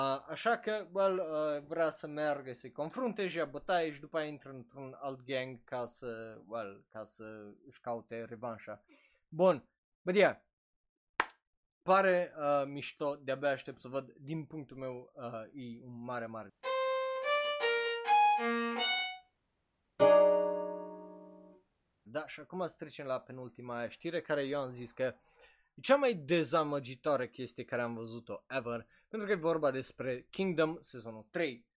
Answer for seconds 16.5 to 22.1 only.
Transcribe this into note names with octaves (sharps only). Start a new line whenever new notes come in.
C5
D5
A#4
G#5
A#3
F#5
F#3 D4 D#4 G#4 D5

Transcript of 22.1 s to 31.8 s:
da. Și acum să trecem la penultima aia știre care eu am zis că e cea mai dezamăgitoare chestie care am văzut-o ever, pentru că e vorba despre Kingdom sezonul 3.